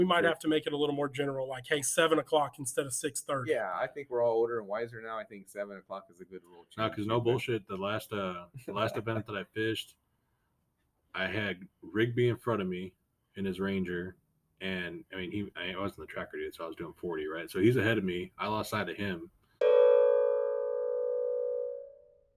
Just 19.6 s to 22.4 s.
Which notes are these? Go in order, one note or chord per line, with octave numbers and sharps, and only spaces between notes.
A4 B4 C#5 D5